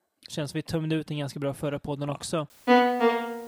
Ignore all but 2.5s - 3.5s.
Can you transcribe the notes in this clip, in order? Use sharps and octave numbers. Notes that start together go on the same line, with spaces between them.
B3
A#3